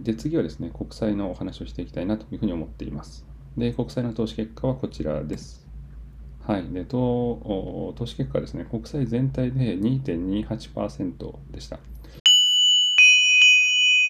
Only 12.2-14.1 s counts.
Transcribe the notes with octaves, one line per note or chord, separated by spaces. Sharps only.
F#7
D#7
F#7